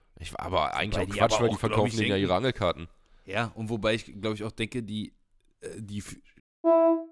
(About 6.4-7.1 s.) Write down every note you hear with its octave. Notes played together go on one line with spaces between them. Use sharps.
E4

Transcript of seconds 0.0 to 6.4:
Ich war aber eigentlich auch Quatsch, weil die verkaufen ich, denen ja ihre Angelkarten. Ja, und wobei ich, glaube ich, auch denke, die, äh, die fü-